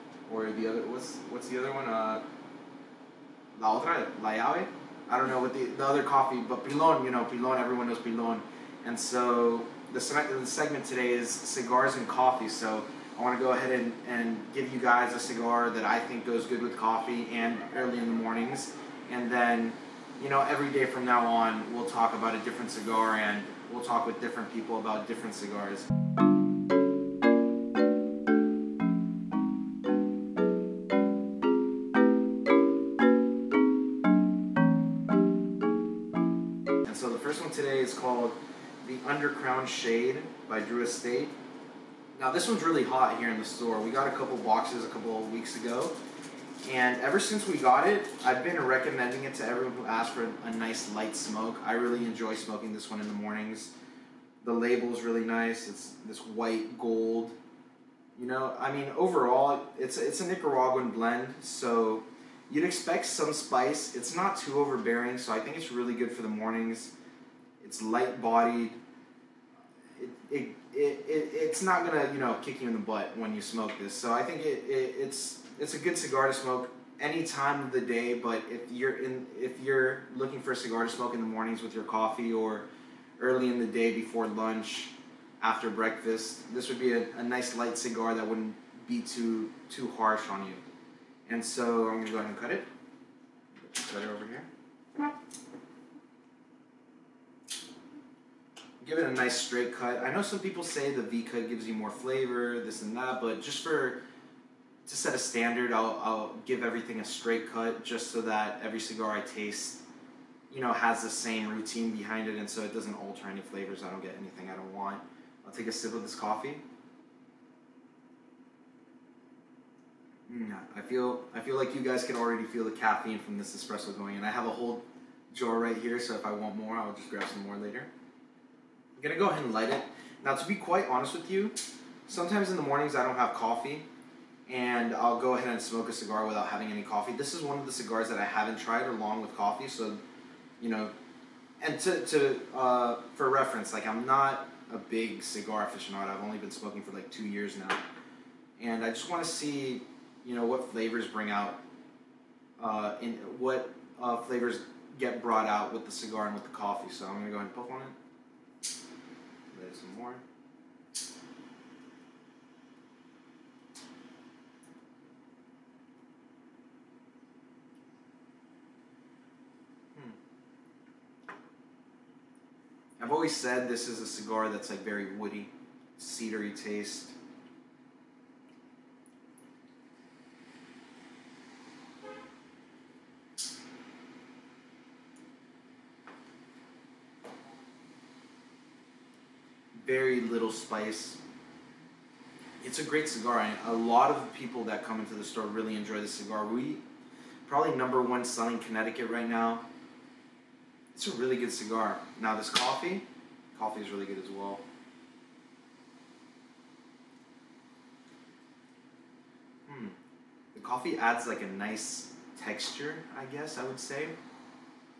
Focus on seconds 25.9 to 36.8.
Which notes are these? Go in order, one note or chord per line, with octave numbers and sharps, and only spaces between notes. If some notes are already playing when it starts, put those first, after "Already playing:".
Already playing: D3 F#3 A#3
G3 B3 D4 F4
C#4 F#4 A4 C#5
A#3 C#4 F4 A#4 D5
A3 D4 F#4 B4 D5
A3 D4 F#4 A4
F3 A3 C#4
G#3 C4 D#4
G#3 B3 D4 F#4 B4
F#3 B3 E4 G#4 B4
G#3 C#4 F#4 B4 D5
C4 F4 G#4
A3 C4 E4 G4 B4
C#4 E4 G4 A#4 C#5
A#3 C#4 F#4 B4
C4 D#4 G#4
F#3 A#3 D4
E3 A3 C4
F#3 A#3 D4 G4
A#3 D#4 G#4
F3 A#3 C#4 E4
C#4 E4 G#4 C#5